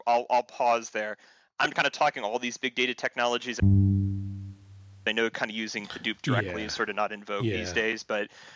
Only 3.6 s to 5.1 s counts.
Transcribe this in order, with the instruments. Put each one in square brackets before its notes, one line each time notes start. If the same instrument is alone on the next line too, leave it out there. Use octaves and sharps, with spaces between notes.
[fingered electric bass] G2